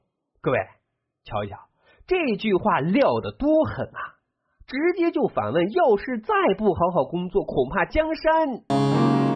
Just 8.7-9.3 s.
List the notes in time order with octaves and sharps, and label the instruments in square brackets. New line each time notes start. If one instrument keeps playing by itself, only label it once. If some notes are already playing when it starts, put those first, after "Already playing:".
Already playing: [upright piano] G#2 [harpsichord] C#3
[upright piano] D#3 F#3 A#3 F4